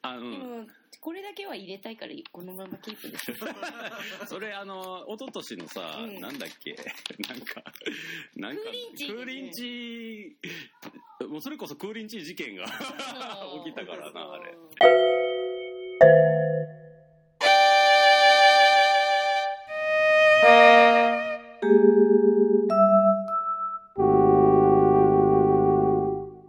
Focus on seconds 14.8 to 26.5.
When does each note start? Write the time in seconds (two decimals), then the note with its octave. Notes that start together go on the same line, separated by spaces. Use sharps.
14.81 F#4 B4 E5 F5 C#7 G7
16.01 D#3 B4 C5 E5
17.41 D5 G5
19.72 D#5
20.43 A#3
21.62 G#3 A#3 G4 G#4
22.69 G3 E5 E6
23.28 E6
23.98 G#1 A3 F#4 G4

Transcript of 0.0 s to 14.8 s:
あうでん。もこれだけは入れたいからこのままキープです。それあの一昨年のさ、うん。なんだっけ？なんかなんかクーリンチ。クーリンチ。もうそれこそクーリンチ事件が起きたからなあれ。